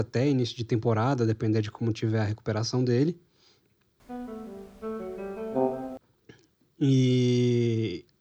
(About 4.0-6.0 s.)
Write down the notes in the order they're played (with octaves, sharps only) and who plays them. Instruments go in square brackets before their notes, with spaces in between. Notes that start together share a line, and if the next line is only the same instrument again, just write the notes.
[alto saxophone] B3
A3
G3
A3
F#3
G3
A3
[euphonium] C3 [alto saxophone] B3
[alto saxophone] C4